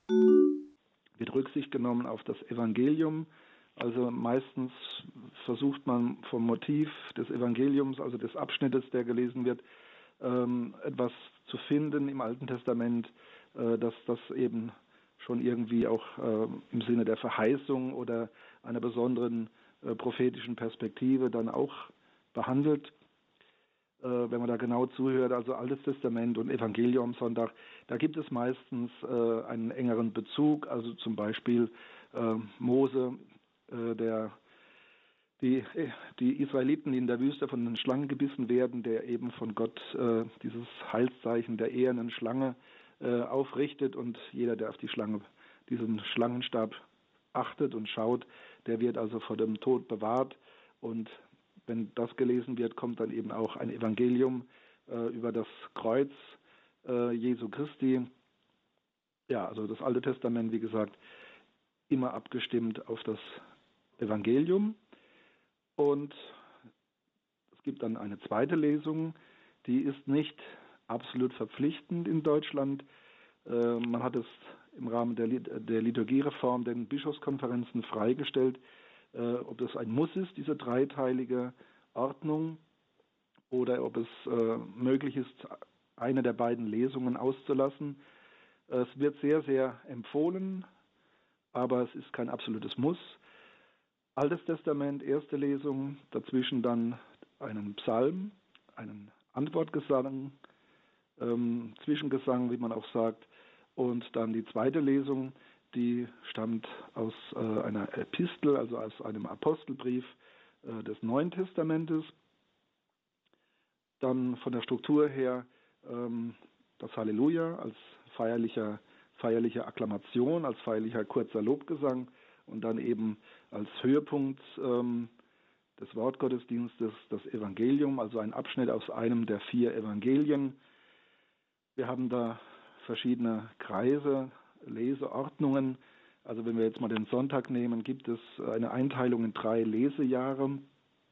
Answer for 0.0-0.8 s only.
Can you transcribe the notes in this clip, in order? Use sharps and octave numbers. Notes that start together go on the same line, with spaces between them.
A3 F#4
F#4
D4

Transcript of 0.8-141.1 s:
wird Rücksicht genommen auf das Evangelium, also meistens versucht man vom Motiv des Evangeliums, also des Abschnittes, der gelesen wird, ähm, etwas zu finden im Alten Testament, äh, dass das eben schon irgendwie auch äh, im Sinne der Verheißung oder einer besonderen äh, prophetischen Perspektive dann auch behandelt. wenn man da genau zuhört, also Altes Testament und Evangelium Sonntag, da gibt es meistens einen engeren Bezug, also zum Beispiel Mose äh, der, die, die Israeliten, in der Wüste von den Schlangen gebissen werden, der eben von Gott äh, dieses Heilszeichen der ehernen Schlange äh, aufrichtet und jeder, der auf die Schlange, diesen Schlangenstab achtet und schaut, der wird also vor dem Tod bewahrt und wenn das gelesen wird, kommt dann eben auch ein Evangelium äh, über das Kreuz äh, Jesu Christi. Ja, also das Alte Testament, wie gesagt, immer abgestimmt auf das Evangelium. Und es gibt dann eine zweite Lesung, die ist nicht absolut verpflichtend in Deutschland. Äh, man hat es im Rahmen der, Liturgiereform den Bischofskonferenzen freigestellt, äh, ob das ein Muss ist, diese dreiteilige Ordnung, oder ob es äh, möglich ist, eine der beiden Lesungen auszulassen. Es wird sehr, sehr empfohlen, aber es ist kein absolutes Muss. Altes Testament, erste Lesung, dazwischen dann einen Psalm, einen Antwortgesang, ähm, Zwischengesang, wie man auch sagt, und dann die zweite Lesung, die stammt aus äh, einer Epistel, also aus einem Apostelbrief äh, des Neuen Testamentes. Dann von der Struktur her ähm, das Halleluja als feierlicher, feierliche Akklamation, als feierlicher kurzer Lobgesang und dann eben als Höhepunkt ähm, des Wortgottesdienstes das Evangelium, also ein Abschnitt aus einem der vier Evangelien. Wir haben da verschiedene Kreise, Leseordnungen. Also wenn wir jetzt mal den Sonntag nehmen, gibt es eine Einteilung in drei Lesejahre,